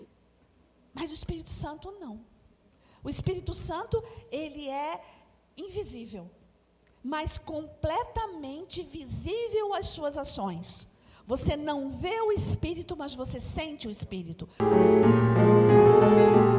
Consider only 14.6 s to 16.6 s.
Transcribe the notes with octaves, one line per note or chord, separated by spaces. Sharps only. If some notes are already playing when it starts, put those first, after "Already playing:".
Already playing: A2 G4 G#4
F#3 A3
A#2
F3 G#3
B2 G#4
A4
G#3 A4
G#4
A#2 G4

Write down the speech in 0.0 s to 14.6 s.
Mas o Espírito Santo não. O Espírito Santo, ele é invisível mas completamente visível as suas ações. Você não vê o Espírito, mas você sente o Espírito.